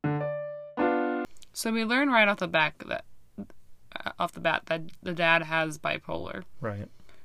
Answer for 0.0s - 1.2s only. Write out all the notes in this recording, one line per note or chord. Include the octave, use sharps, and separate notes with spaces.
D3
D5
B3 D4 F4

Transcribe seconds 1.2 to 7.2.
so we learn right off the back that uh, off the bat that the dad has bipolar. Right.